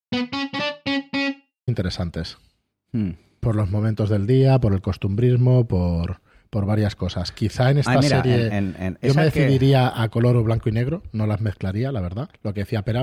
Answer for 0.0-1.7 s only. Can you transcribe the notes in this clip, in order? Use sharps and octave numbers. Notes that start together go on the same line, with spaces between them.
B3
C#4
C#4
D4
C#4
C#4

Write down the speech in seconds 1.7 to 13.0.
interesantes. Hmm. Por los momentos del día, por el costumbrismo, por, por varias cosas. Quizá en esta Ay, mira, serie en- en- en yo me que- decidiría a color o blanco y negro, no las mezclaría, la verdad. Lo que decía Pera,